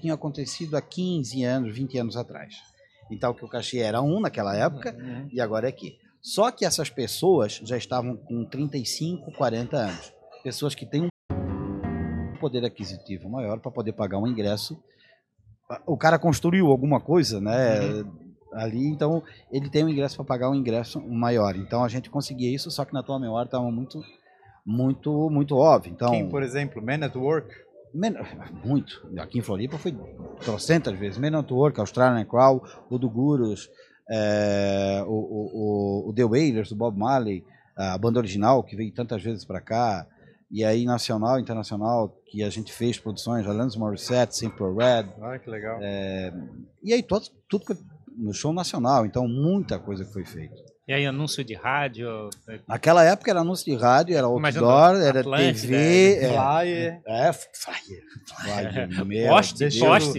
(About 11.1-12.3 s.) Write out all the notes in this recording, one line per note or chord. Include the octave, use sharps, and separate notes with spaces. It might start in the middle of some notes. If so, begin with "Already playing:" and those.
F2 G#2 C#3 F#3
D1 G2
F1 E2 G2 A#3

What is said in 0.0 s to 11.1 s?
tinham acontecido há 15 anos, 20 anos atrás. Então que o cachê era um naquela época, Uhum. e agora é aqui. Só que essas pessoas já estavam com 35, 40 anos. Pessoas que têm um